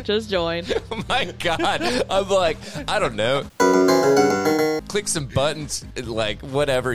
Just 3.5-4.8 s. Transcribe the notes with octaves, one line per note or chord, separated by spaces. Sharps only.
F#2 B4
F#2
E3 C5
C#3
G2 F#5
G2
D#3
D#3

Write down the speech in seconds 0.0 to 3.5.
Just join. Oh my god! I'm like, I don't know.